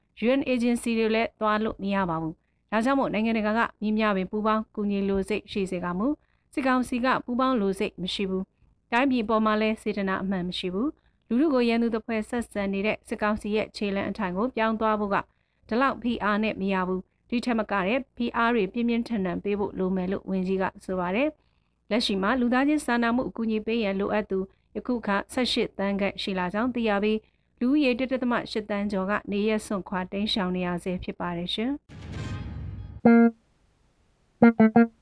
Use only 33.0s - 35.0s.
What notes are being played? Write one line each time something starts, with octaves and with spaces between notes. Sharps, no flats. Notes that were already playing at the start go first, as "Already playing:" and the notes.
A#3
A#3
A3
A#3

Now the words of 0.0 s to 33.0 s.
UN agency တွေလည်းသွားလို့မရပါဘူး ဒါကြောင့်မို့နိုင်ငံတကာကမြင်းများပင်ပူပေါင်းကူညီလိုစိတ်ရှိစေကမူစစ်ကောင်စီကပူပေါင်းလိုစိတ်မရှိဘူးတိုင်းပြည်ပေါ်မှာလည်းစေတနာအမှန်မရှိဘူးလူလူကိုရန်သူတစ်ဖွဲ့ဆက်ဆံနေတဲ့စစ်ကောင်စီရဲ့ခြေလန့်အထိုင်ကိုပြောင်းသွားဖို့က ဒီလောက် PR နဲ့မရဘူးဒီထက်မကတဲ့ PR တွေပြင်းပြင်းထန်ထန်ပေးဖို့လိုမယ်လို့ဝန်ကြီးကဆိုပါတယ် လက်ရှိမှာလူသားချင်းစာနာမှုအကူအညီပေးရန်လိုအပ်သူ ယခုခါ18တန်းခန့်ရှိလာကြောင်းသိရပြီး လူဦးရေ1.8တန်းကျော်ကနေရက်စွန့်ခွာတိမ်းရှောင်နေရဆဲဖြစ်ပါတယ်ရှင်။